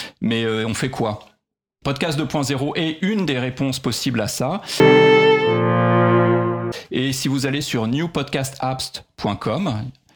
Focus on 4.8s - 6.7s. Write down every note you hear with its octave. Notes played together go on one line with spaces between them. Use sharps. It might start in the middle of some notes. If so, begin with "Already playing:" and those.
Already playing: C3 D#3 G3 A4
A#2 F3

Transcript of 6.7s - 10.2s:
Et si vous allez sur newpodcastapps.com,